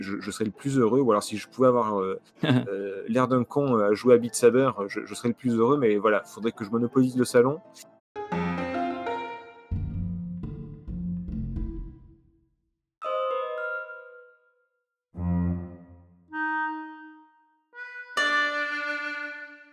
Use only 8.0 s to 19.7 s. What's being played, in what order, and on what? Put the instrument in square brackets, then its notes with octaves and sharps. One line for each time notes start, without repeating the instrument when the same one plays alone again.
[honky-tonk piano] G#4
F2
C4
F4
F4
A#4
[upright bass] F#2 D3
F3 B3
D3
F#2 F3
F1 A3
E4
[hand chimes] C5 D#5 D#6 E6
B4
F6
[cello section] F2
[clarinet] D#4
[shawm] B4
[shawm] D4 [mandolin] D5